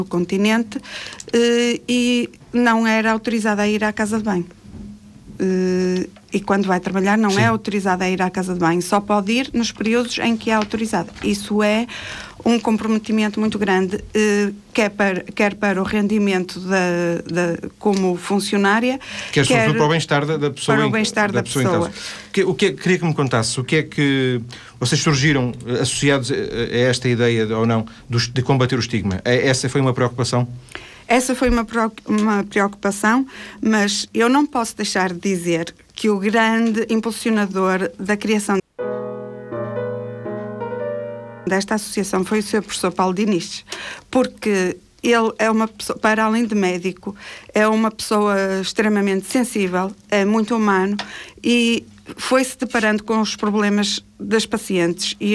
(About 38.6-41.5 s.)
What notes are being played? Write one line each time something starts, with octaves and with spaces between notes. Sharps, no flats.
B2 G#3 B4
A#2 G#3 D5
D5
B4
A#2 G#3
A#4
B4
D5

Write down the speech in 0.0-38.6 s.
continente eh, e não era autorizada a ir à casa de banho. Eh, e quando vai trabalhar não Sim. é autorizada a ir à casa de banho, só pode ir nos períodos em que é autorizada. Isso é um comprometimento muito grande, eh, quer, para, quer para o rendimento da, da como funcionária, quer, quer para o bem-estar da, da, pessoa. Para o bem-estar da, da, pessoa. pessoa. O que, o que queria que me contasse, o que é que vocês surgiram eh, associados a, a esta ideia ou não de, combater o estigma? É, essa foi uma preocupação? Essa foi uma, uma preocupação, mas eu não posso deixar de dizer que o grande impulsionador da criação